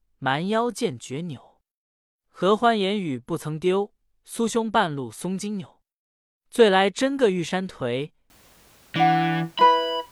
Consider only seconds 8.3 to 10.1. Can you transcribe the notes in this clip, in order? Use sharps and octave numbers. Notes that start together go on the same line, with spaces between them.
E3 D4 F#5
E4 B4 B5